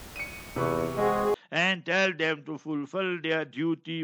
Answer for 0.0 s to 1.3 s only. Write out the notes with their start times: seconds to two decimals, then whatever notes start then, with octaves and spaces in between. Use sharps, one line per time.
0.16 C#7 D#7
0.56 E2 C3 B4 C#6
0.97 G#3 C4 F#4 G#4 D#5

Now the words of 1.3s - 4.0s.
and tell them to fulfill their duty